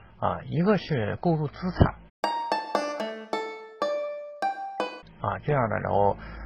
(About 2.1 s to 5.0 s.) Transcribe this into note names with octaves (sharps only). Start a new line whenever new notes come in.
A#5
A5
D4
A3
A4
D5
G5
B4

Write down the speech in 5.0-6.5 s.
啊，这样的，然后